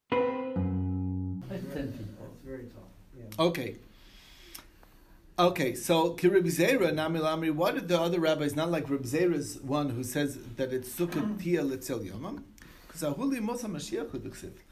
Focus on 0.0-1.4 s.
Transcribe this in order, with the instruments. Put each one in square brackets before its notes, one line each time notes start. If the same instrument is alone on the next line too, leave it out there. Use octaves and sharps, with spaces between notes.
[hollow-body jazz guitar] C4 B4
F#2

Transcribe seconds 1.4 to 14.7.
That's Very- ten feet. That's very tall, yeah. Okay. Okay, so Kirib Zera, Nami Lamri, why did the other rabbis not like Rib Zera's one who says that it's Sukkot Tia Litzel Yomam? Because Ahuli Mosa Mashiach Huduksiv.